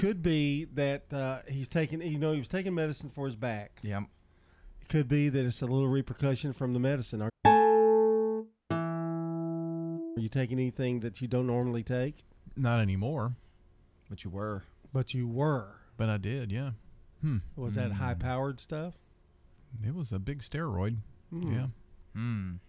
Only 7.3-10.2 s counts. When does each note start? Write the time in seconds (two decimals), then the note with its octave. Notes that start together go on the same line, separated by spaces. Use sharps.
7.45 A3 A4 G#5 A5
8.70 E3